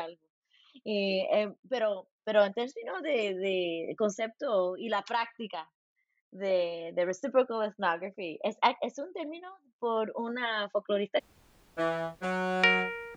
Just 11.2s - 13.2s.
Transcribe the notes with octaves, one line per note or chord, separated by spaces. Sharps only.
E3
F#3
A#4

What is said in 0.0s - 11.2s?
algo. Y, eh, pero, pero en términos de, de concepto y la práctica de, de reciprocal ethnography, es, es un término por una folclorista